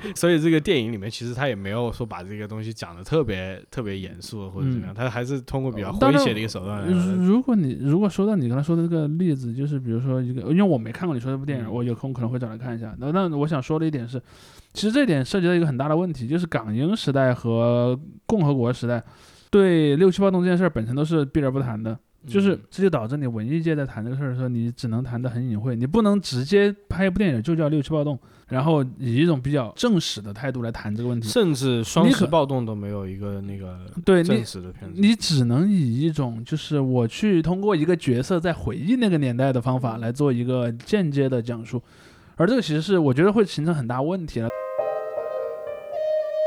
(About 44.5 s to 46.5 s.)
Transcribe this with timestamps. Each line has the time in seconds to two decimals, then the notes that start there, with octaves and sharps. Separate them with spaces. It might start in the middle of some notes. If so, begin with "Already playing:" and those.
Already playing: C5 D#5
44.79 A4 D#5 G5
45.16 A#4 C5 D#5
45.27 C5
45.38 A#4 D5
45.67 D5
45.91 D5 F5
45.96 D#5
46.22 D5
46.30 D#5